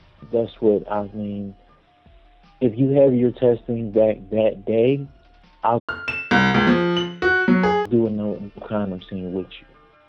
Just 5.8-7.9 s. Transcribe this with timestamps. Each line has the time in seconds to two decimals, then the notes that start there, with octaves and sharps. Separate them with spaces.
5.89 F6
6.08 E7
6.31 C2
6.54 C#2
6.67 F3
6.97 F#7
7.22 F#4
7.48 F#3
7.63 G#4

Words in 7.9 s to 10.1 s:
do a no, condom scene with you.